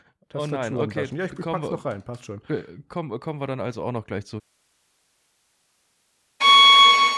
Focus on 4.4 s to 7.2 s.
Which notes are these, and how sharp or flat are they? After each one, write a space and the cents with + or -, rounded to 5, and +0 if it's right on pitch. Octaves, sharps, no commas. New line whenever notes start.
C#6 +5